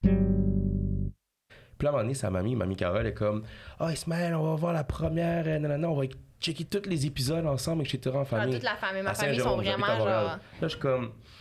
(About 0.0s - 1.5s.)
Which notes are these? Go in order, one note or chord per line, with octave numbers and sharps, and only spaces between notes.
G1 F#3 G3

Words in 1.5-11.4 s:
Puis là, à un moment donné, sa mamie, mamie Carole, est comme, ah, Ismaël, on va voir la première, euh, non, non, non, on va checker tous les épisodes ensemble, etc. en Ah, famille. toute la famille. Ma À famille sont vraiment genre. Là, je suis comme,